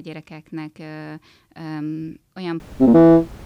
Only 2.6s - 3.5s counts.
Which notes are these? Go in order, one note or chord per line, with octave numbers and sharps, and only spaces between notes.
C3
A#2
E3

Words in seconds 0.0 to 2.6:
gyerekeknek olyan